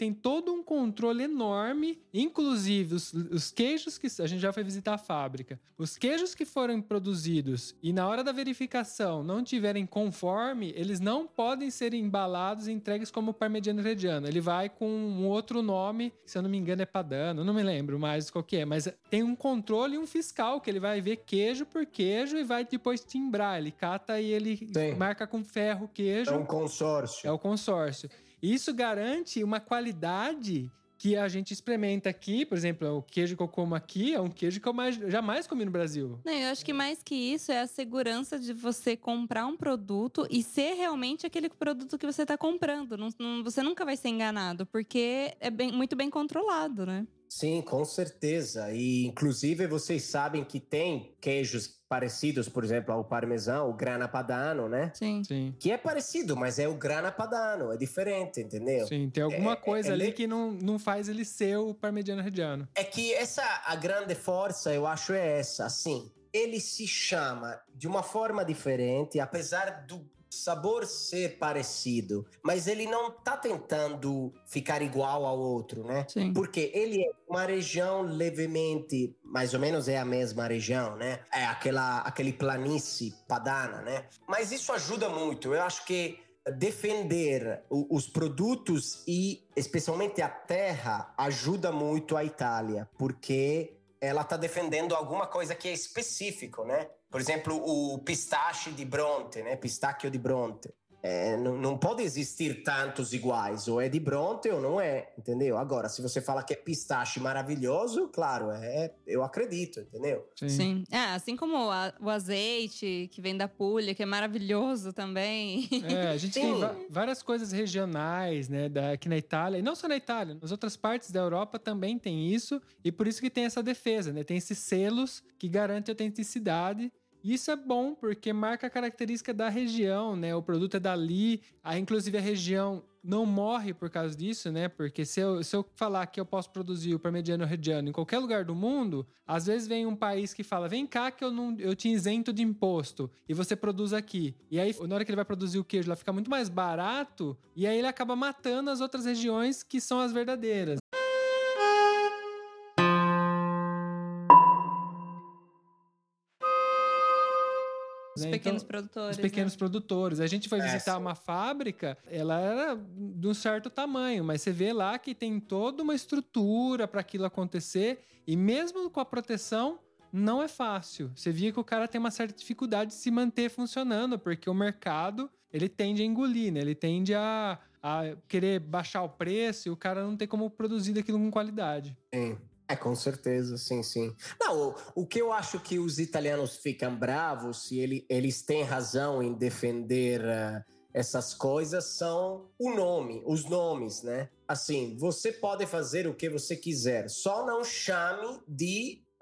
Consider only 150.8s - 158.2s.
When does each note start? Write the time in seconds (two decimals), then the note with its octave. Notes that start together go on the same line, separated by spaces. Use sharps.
150.93 C5
151.58 G#4
152.78 F3
154.30 B5
156.43 C5 D#6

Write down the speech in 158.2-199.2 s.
Os né? pequenos então, produtores. Os pequenos né? produtores. A gente foi é, visitar uma fábrica, ela era de um certo tamanho, mas você vê lá que tem toda uma estrutura para aquilo acontecer e mesmo com a proteção não é fácil. Você via que o cara tem uma certa dificuldade de se manter funcionando, porque o mercado ele tende a engolir, né? Ele tende a, a querer baixar o preço e o cara não tem como produzir aquilo com qualidade. Sim. É, com certeza, sim, sim. Não, o, o que eu acho que os italianos ficam bravos, se ele, eles têm razão em defender uh, essas coisas, são o nome, os nomes, né? Assim, você pode fazer o que você quiser, só não chame de